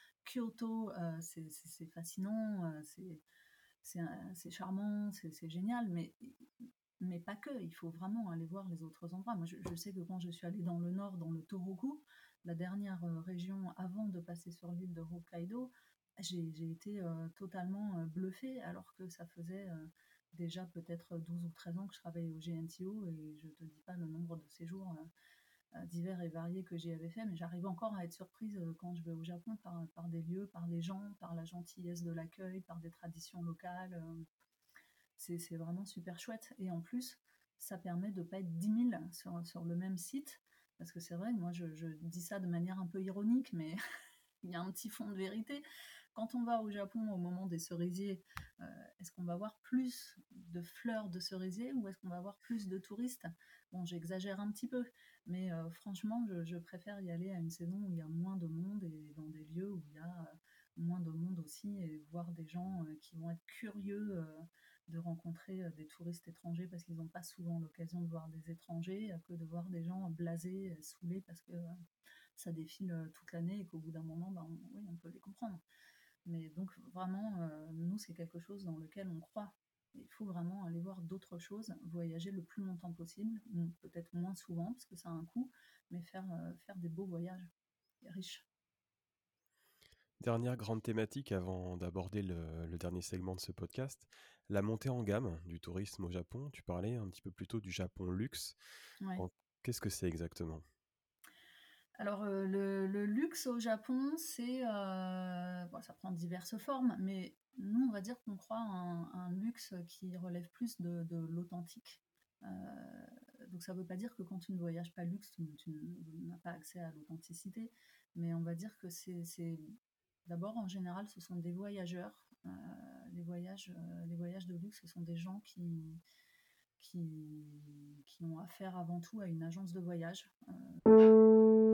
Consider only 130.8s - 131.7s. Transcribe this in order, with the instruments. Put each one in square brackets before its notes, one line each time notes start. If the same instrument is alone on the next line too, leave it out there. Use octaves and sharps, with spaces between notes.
[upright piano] A3